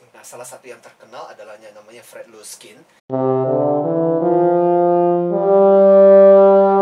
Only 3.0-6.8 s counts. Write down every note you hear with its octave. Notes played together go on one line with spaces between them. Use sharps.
C3
D3
E3
F3
G3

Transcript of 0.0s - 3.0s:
Nah, salah satu yang terkenal adalah yang namanya Fred Luskin.